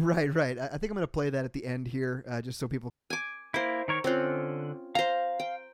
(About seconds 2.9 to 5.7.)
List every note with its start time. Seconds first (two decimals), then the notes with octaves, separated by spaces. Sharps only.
3.10 G#5 D6
3.54 A#3 E4 C5 D6
3.88 D#3 A#4 C#5
4.04 D3 C4 C#4 F4 F#6
4.95 C5 F5 A#5
5.40 G5